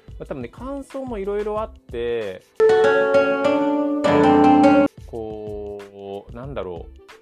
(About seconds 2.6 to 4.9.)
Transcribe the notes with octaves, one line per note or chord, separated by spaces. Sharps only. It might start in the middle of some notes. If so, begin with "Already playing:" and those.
Already playing: A4
F#4
C#4
C#4
D4
F#2 D3 F3 G#3 B3 D4
C4
C4
C#4